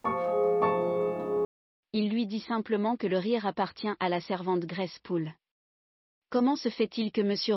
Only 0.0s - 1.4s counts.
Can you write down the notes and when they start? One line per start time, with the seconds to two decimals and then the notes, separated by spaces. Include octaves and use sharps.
0.04 F3 A5 C#6
0.24 G#3
0.43 F3
0.62 F3 A5 C#6
0.81 G#3
1.01 G#3
1.20 C#3